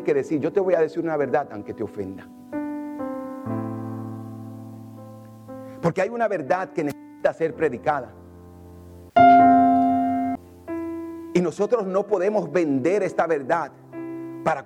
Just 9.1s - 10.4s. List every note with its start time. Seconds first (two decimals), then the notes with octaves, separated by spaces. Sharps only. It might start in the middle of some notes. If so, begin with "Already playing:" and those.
9.16 C3 F5
9.39 C4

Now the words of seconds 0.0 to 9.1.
que decir, yo te voy a decir una verdad aunque te ofenda. Porque hay una verdad que necesita ser predicada.